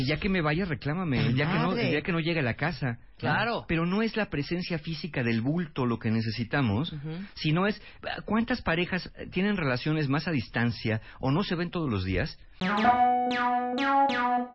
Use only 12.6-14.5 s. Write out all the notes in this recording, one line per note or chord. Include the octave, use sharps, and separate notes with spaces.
F#3
G#3
A3
B3 F#5
B3
C#4
B3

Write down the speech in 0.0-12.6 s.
El día que me vaya, reclámame. El día que, no, el día que no llegue a la casa. Claro. Pero no es la presencia física del bulto lo que necesitamos, sino es cuántas parejas tienen relaciones más a distancia o no se ven todos los días,